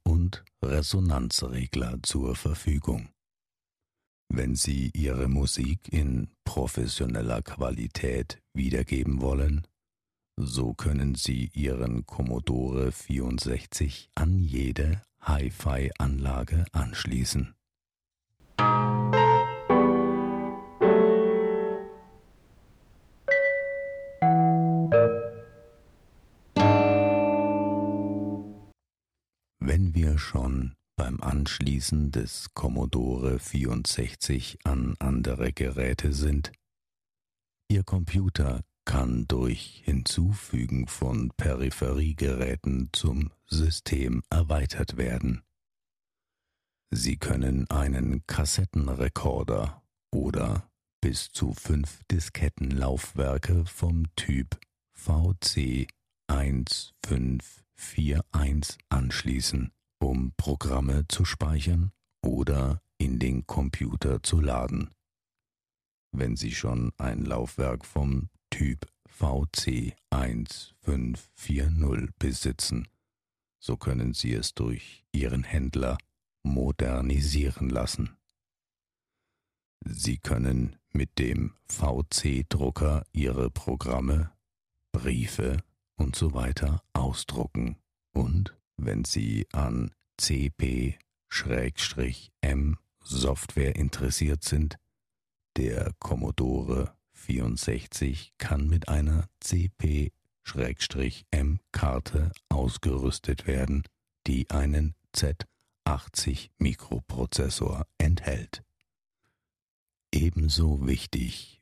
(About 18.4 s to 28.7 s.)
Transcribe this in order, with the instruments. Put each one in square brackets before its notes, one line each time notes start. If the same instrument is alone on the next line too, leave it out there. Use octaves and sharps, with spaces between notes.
[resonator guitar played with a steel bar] G#2 [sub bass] B2
[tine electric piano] A4 [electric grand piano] C5 A#5
[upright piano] E2 G3 B3 G5 B5 C#6
F#3 G3 A3 F#4 G4
[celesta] C#5 B6
[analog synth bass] E3 [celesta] F#5
[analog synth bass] A2 [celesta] A#4 D5
[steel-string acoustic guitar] G#2 D4